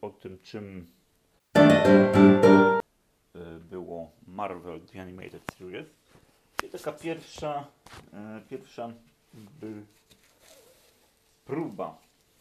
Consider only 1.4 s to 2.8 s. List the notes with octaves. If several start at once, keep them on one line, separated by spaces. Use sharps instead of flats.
D#3 A3 D4 D5
D#5
A2 G3 D4 C5
A2 G3 D4
A2 G3 D4 A#4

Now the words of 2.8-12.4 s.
y, było Marvel The Animated Series. I taka pierwsza, pierwsza próba,